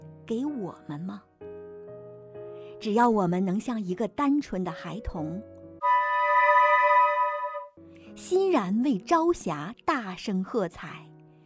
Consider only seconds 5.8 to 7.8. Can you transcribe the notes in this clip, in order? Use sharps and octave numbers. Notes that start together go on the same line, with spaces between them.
D5 B5 D#6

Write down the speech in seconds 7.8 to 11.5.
欣然为朝霞大声喝彩，